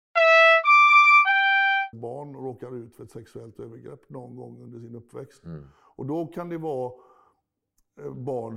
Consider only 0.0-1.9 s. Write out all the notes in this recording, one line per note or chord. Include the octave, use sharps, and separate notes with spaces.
E5
D6
G5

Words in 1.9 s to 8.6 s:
barn råkar ut för ett sexuellt övergrepp någon gång under sin uppväxt. Och då kan det vara barn